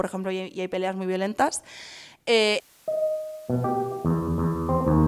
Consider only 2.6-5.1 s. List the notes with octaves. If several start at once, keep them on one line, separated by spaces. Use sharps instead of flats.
D#5
B2
G4
E2
E2
C4
D#2